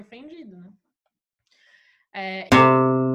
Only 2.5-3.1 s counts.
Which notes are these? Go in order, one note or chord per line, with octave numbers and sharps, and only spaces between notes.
C3